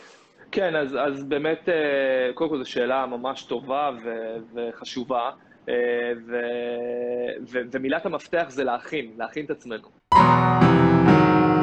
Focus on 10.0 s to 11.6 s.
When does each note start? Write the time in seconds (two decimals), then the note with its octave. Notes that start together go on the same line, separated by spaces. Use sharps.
10.12 B5
10.15 E2 B2 F#3 A#5 C6
10.61 F2 C3 E3
11.06 G#2 D#3 F#3